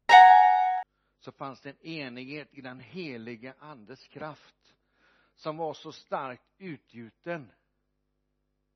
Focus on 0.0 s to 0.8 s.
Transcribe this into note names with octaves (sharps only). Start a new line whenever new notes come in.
F#5 G#5 A#5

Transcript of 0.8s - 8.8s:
så fanns det en enighet i den helige andes kraft som var så starkt utgjuten.